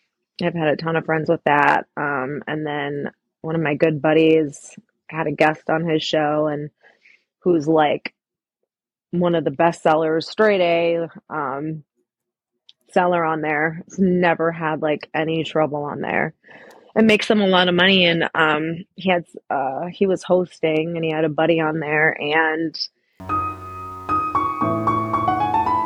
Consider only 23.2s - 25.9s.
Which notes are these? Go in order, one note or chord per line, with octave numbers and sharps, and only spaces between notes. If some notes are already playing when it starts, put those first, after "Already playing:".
Already playing: F#2
D#6
D#6
C#6
A2 E3 C#6
C#6
C#6
F#5
G#5
A5
B5